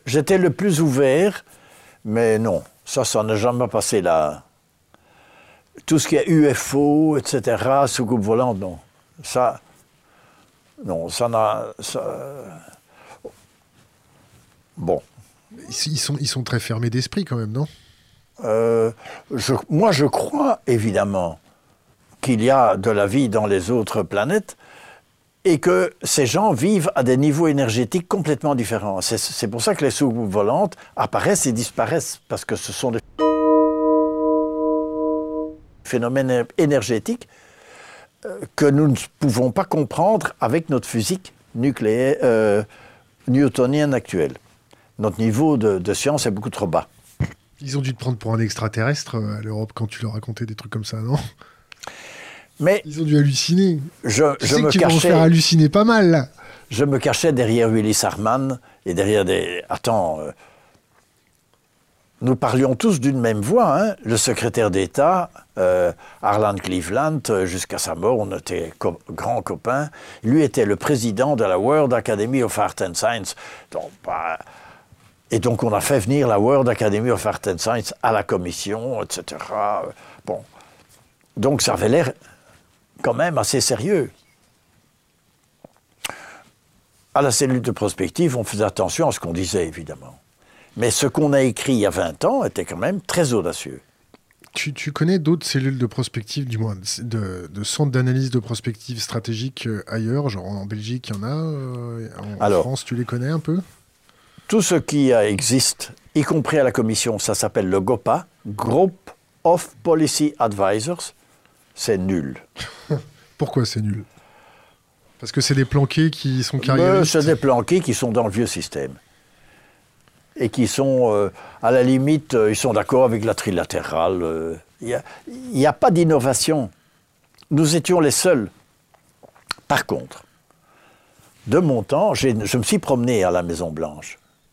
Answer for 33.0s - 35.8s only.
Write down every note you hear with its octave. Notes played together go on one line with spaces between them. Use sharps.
D#4 A#4 D#5 B5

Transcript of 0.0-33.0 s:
J'étais le plus ouvert, mais non, ça, ça n'a jamais passé là. Tout ce qui est UFO, etc., soucoupe volante, non. Ça, non, ça n'a... ça- Bon. Ils, sont, très fermés d'esprit quand même, non? Euh, moi, je crois évidemment qu'il y a de la vie dans les autres planètes, et que ces gens vivent à des niveaux énergétiques complètement différents. C'est- pour ça que les soucoupes volantes apparaissent et disparaissent, parce que ce sont des